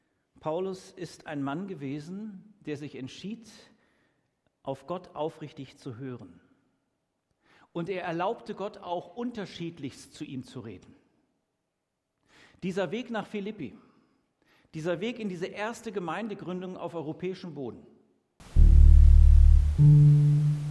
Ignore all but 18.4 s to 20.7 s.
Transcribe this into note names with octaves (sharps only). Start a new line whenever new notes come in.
D1
D3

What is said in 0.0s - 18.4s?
Paulus ist ein Mann gewesen, der sich entschied, auf Gott aufrichtig zu hören. Und er erlaubte Gott auch unterschiedlichst zu ihm zu reden. Dieser Weg nach Philippi, dieser Weg in diese erste Gemeindegründung auf europäischem Boden,